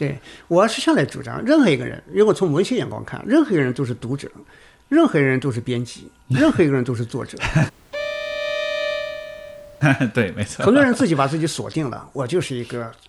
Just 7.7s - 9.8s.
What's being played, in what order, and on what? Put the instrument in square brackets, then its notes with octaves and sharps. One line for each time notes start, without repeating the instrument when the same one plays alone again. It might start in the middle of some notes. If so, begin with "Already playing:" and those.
[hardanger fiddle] D5 D#5